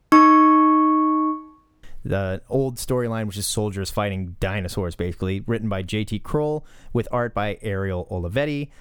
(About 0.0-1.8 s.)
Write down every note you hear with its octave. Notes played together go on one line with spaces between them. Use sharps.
D#4 C#6